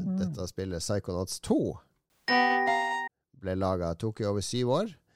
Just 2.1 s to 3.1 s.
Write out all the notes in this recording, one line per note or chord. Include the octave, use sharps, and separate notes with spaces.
B3 G4 G5 A#6
F5 A#5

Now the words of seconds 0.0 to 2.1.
dette spillet Psychonauts 2